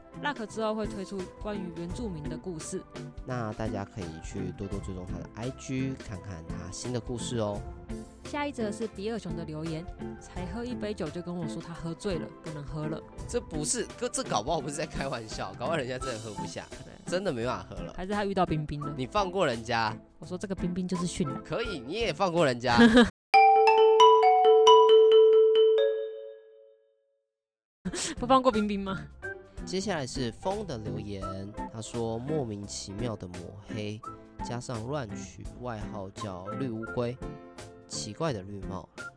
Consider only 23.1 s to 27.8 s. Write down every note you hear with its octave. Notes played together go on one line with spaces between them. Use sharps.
A4 G5
A4
A5
A4
A4 B5
F#5
A4
A4 B5
A4
A4
A4
A4
C#5